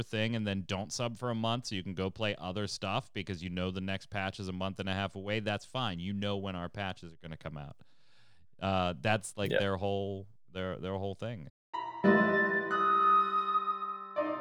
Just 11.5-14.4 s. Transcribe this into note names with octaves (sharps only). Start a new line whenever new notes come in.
A#5 B5
G3 E4 B4 D#5 C6 A6 A#6
D#6 E6 F#6 A6
D#4 D5 C6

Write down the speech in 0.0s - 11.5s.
thing, and then don't sub for a month, so you can go play other stuff because you know the next patch is a month and a half away. That's fine. You know when our patches are gonna come out. Uh, that's like Yeah. their whole their their whole thing.